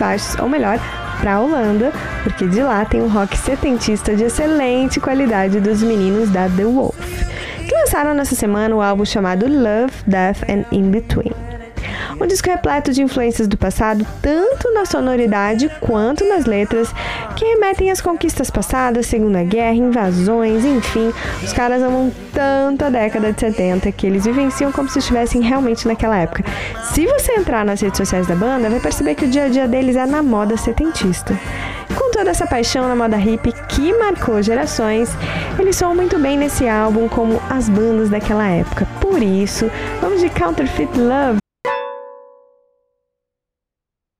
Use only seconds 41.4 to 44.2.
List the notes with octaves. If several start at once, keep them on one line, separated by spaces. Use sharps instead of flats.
B4 C#5 A5